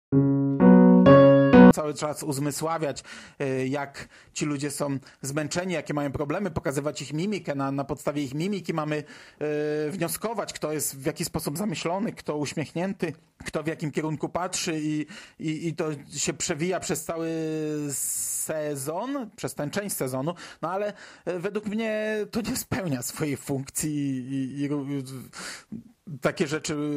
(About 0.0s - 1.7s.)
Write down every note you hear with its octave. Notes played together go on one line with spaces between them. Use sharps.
C#3
F#3 B3
C#3 C#5
F#3 B3